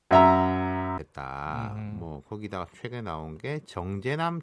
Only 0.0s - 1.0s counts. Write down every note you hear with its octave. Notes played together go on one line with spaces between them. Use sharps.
F#2 E5 A#5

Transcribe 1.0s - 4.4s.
했다. 음. 뭐 거기다가 최근에 나온 게 정재남